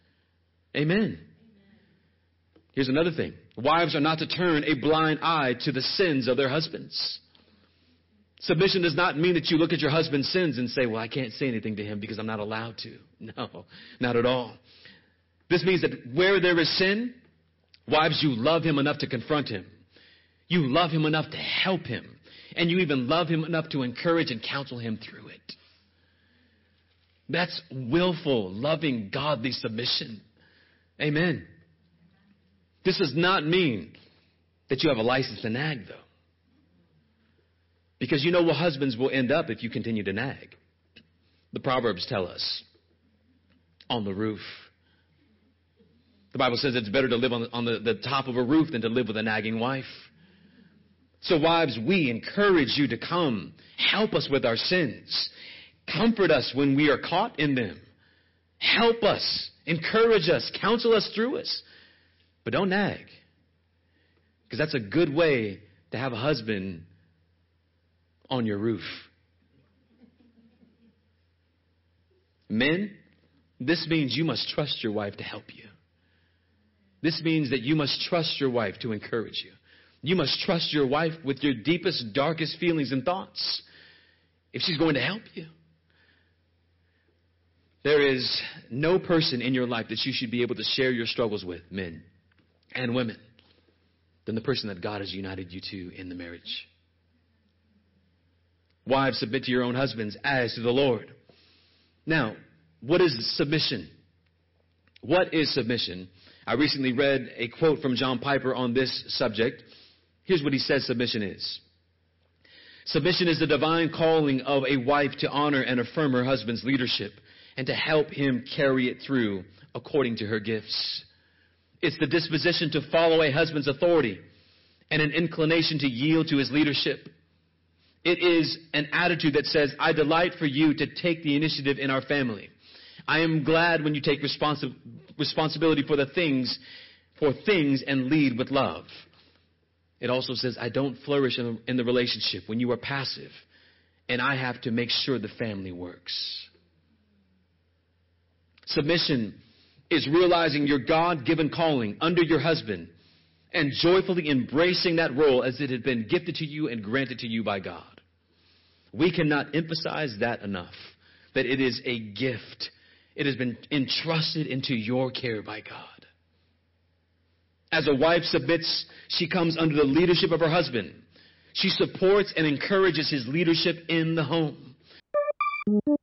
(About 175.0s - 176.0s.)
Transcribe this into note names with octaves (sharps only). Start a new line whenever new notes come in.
D5
D6
G#3
D4